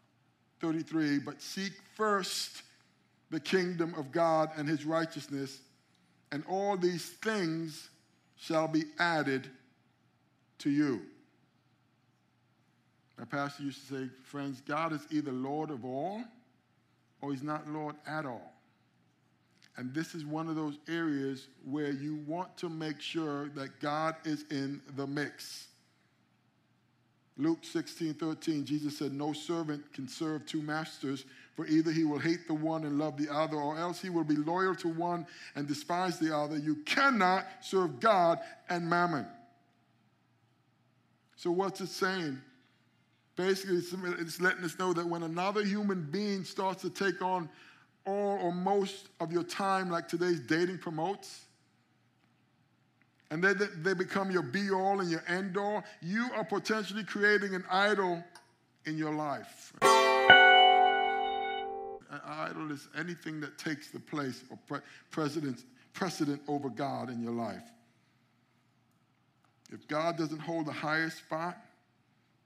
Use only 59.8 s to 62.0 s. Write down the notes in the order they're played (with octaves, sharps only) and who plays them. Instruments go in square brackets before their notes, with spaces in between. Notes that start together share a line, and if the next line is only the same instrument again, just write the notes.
[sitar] A3 C4 G4
[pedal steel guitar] F#5